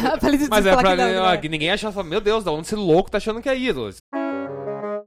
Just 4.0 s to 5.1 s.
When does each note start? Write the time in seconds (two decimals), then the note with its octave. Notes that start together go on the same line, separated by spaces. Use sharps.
4.14 C#4 E4
4.30 G2
4.47 C#3
4.65 G#3
4.81 G#3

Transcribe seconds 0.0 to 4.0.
Mas de é pra que não, né? que ninguém achava, meu Deus, da onde esse louco tá achando que é ídolo?